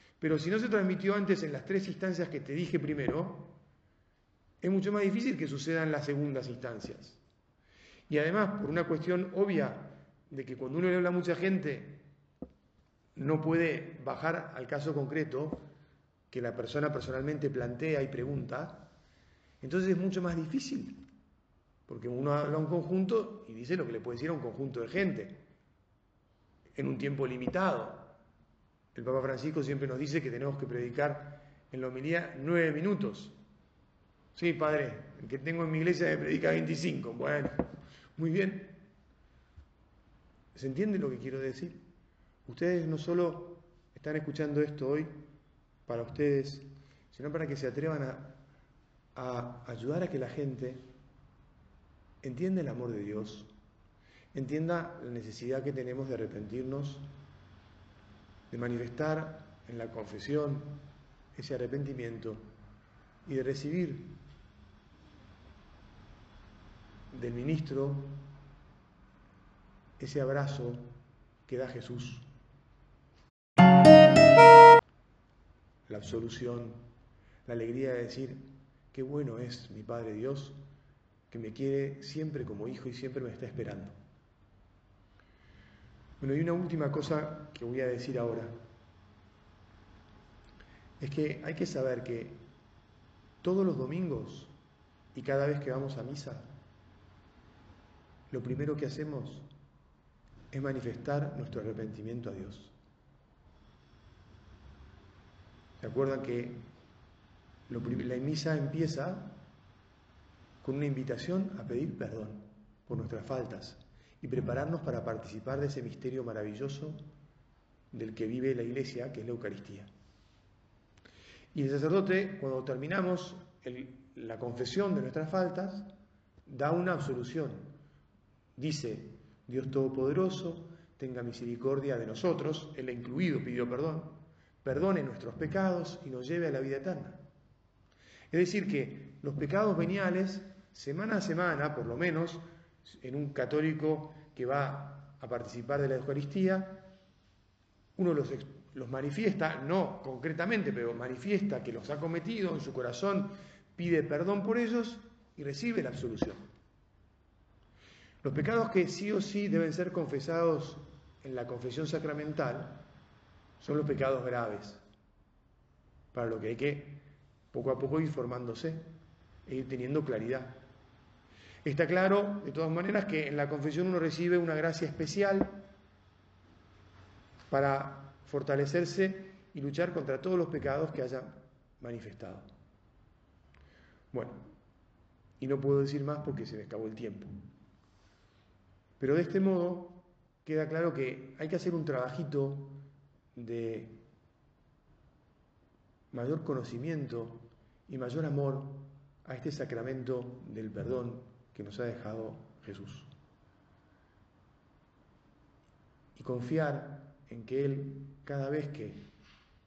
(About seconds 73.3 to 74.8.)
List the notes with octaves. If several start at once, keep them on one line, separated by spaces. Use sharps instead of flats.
C#3 F#3 F5 A5
D#4
E5
A#4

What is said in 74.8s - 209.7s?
la absolución, la alegría de decir, qué bueno es mi Padre Dios, que me quiere siempre como hijo y siempre me está esperando. Bueno, y una última cosa que voy a decir ahora, es que hay que saber que todos los domingos y cada vez que vamos a misa, lo primero que hacemos es manifestar nuestro arrepentimiento a Dios. ¿Se acuerdan que la misa empieza con una invitación a pedir perdón por nuestras faltas y prepararnos para participar de ese misterio maravilloso del que vive la Iglesia, que es la Eucaristía. Y el sacerdote, cuando terminamos la confesión de nuestras faltas, da una absolución. Dice, Dios Todopoderoso, tenga misericordia de nosotros, Él ha incluido, pidió perdón, perdone nuestros pecados y nos lleve a la vida eterna. Es decir, que los pecados veniales, semana a semana, por lo menos, en un católico que va a participar de la Eucaristía, uno los, los manifiesta, no concretamente, pero manifiesta que los ha cometido en su corazón, pide perdón por ellos y recibe la absolución. Los pecados que sí o sí deben ser confesados en la confesión sacramental son los pecados graves, para lo que hay que poco a poco ir formándose e ir teniendo claridad. Está claro, de todas maneras, que en la confesión uno recibe una gracia especial para fortalecerse y luchar contra todos los pecados que haya manifestado. Bueno, y no puedo decir más porque se me acabó el tiempo. Pero de este modo queda claro que hay que hacer un trabajito de mayor conocimiento y mayor amor a este sacramento del perdón que nos ha dejado Jesús. Y confiar en que Él, cada vez que